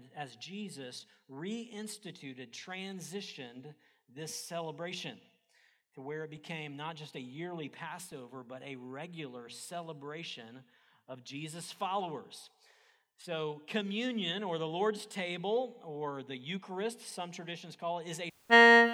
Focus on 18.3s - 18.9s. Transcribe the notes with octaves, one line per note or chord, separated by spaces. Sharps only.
A#3